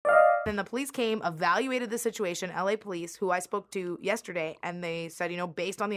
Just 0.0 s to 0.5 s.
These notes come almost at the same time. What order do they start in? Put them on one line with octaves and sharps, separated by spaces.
D5 F5 D#5